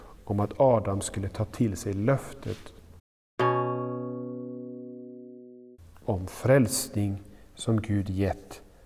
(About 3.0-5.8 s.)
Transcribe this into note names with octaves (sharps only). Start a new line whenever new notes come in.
B2 C#4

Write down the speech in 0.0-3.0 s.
om att Adam skulle ta till sig löftet